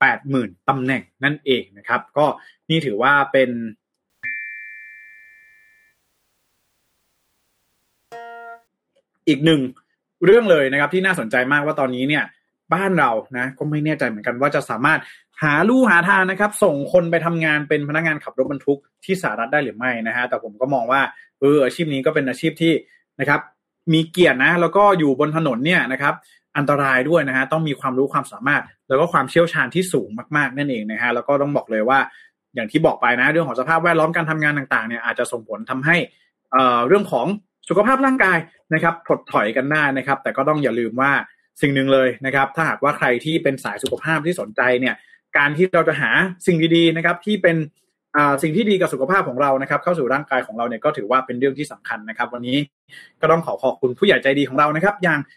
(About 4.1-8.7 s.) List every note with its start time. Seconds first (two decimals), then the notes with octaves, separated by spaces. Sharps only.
4.23 A6 A#6 C7 D7
8.12 A#3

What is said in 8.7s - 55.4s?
อีกหนึ่งเรื่องเลยนะครับที่น่าสนใจมากว่าตอนนี้เนี่ยบ้านเรานะก็ไม่แน่ใจเหมือนกันว่าจะสามารถหาลู่หาทางนะครับ ส่งคนไปทำงานเป็นพนักงานขับรถบรรทุกที่สหรัฐได้หรือไม่นะฮะแต่ผมก็มองว่าเอออาชีพนี้ก็เป็นอาชีพที่นะครับมีเกียรตินะ แล้วก็อยู่บนถนนเนี่ยนะครับอันตรายด้วยนะฮะต้องมีความรู้ความสามารถ แล้วก็ความเชี่ยวชาญที่สูงมากๆนั่นเองนะฮะแล้วก็ต้องบอกเลยว่าอย่างที่บอกไปนะเรื่องของสภาพแวดล้อมการทำงานต่างๆเนี่ยอาจจะส่งผลทำให้เอ่อเรื่องของสุขภาพร่างกายนะครับถดถอยกันได้นะครับ แต่ก็ต้องอย่าลืมว่าสิ่งหนึ่งเลยนะครับ ถ้าหากว่าใครที่เป็นสายสุขภาพที่สนใจเนี่ยการที่เราจะหาสิ่งดีๆนะครับ ที่เป็นสิ่งที่ดีกับสุขภาพของเรานะครับ เข้าสู่ร่างกายของเราเนี่ยก็ถือว่าเป็นเรื่องที่สำคัญนะครับ วันนี้ก็ต้องขอขอบคุณผู้ใหญ่ใจดีของเรานะครับ อย่าง